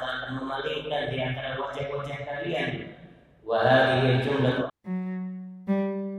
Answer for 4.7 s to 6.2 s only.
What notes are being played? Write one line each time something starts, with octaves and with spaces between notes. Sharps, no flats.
F#3
G3